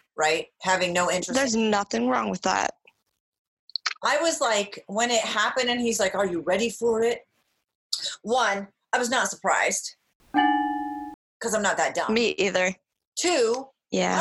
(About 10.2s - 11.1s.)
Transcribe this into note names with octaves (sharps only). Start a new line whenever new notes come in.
D4 D#4 F#5 G#5 A6 F#7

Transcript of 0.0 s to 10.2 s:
right? Having no interest. There's nothing wrong with that. I was like, when it happened, and he's like, Are you ready for it? One, I was not surprised